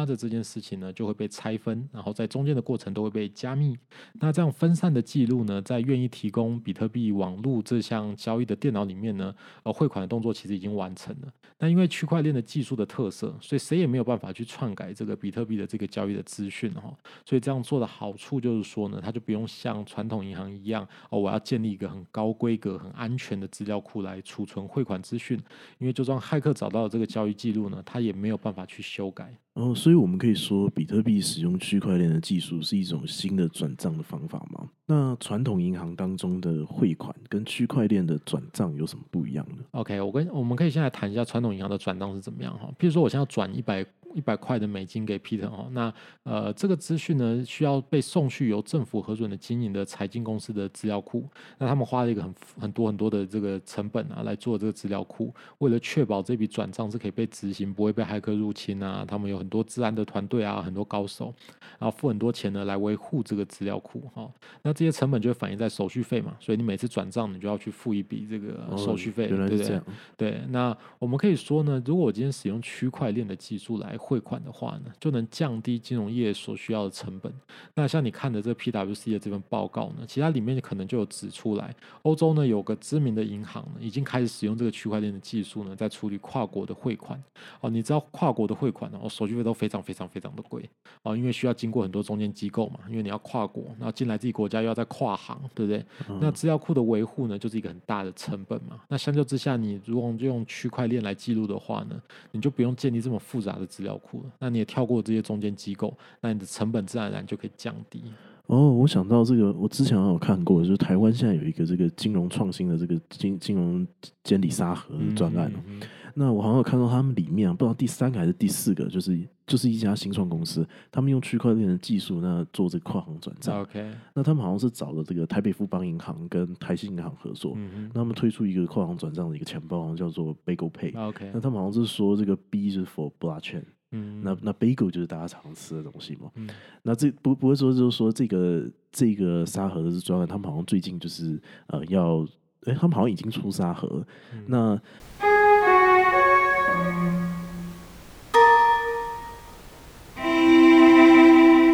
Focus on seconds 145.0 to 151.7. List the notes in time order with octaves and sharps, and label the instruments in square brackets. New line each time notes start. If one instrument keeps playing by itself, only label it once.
[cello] G#4
F#4
C#5
F3
[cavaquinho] A#4 A5 D6 D#6
[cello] C4 E4